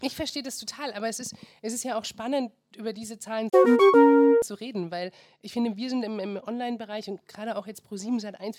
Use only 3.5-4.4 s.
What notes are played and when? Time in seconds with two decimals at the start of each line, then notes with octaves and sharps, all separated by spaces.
3.53 F#4 C5
3.66 B3 A#4
3.79 G4 C#6
3.94 C#4 A#4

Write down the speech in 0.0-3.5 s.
Ich verstehe das total, aber es ist, es ist ja auch spannend, über diese Zahlen